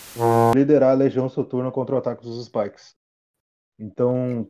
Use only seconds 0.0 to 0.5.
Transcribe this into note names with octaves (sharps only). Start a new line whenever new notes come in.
A#2